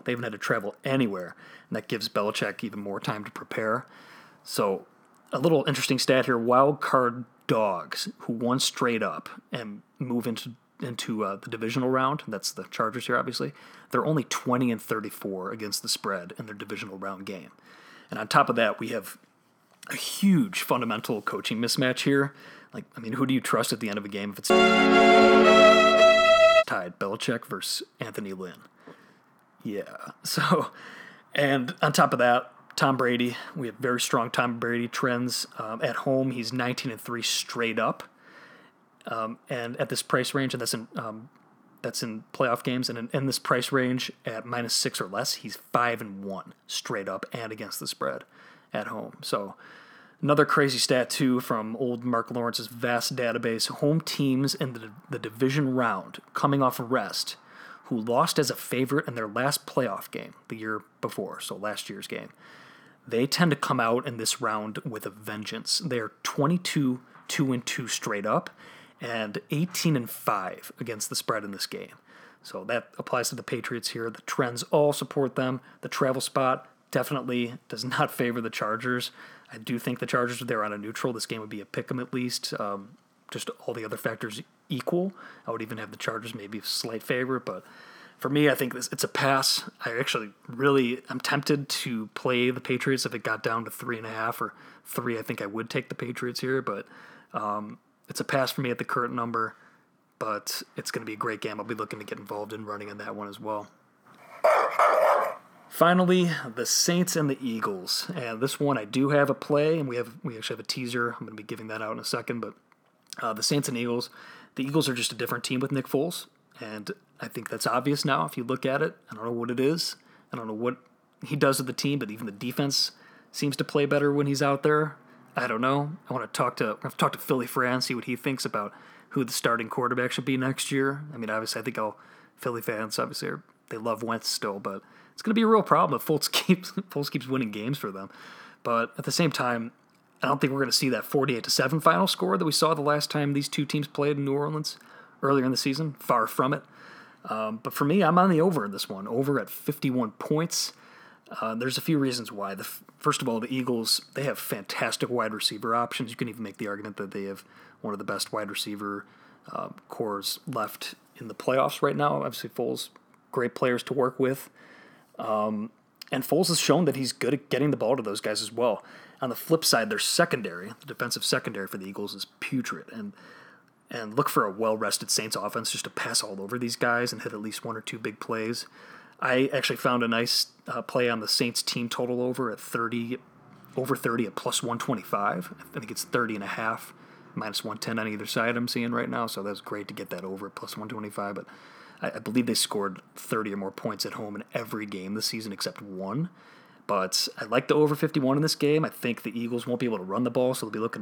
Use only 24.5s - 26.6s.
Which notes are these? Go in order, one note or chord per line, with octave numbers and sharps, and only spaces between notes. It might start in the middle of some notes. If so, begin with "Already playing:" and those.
Already playing: F#3 A3 C#4 F5
F5
E5
E5